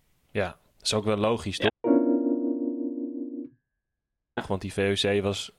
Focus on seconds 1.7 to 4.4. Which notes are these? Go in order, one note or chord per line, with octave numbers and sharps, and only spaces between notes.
B3 C#4 D4 E4 F4 A#4